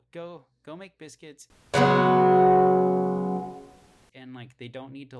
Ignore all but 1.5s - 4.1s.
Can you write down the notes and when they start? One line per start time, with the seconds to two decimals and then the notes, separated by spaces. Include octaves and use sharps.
1.74 C#3 F#3 G#3 B3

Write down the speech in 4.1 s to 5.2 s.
and like they don't need to